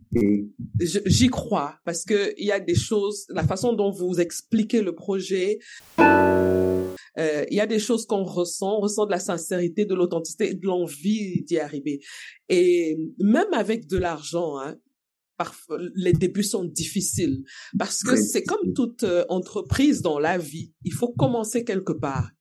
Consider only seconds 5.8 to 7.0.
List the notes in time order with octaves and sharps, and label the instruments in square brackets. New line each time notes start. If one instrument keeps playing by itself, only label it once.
[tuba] F#2 [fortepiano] A3 C#4 D4 [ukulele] E4 B4 A5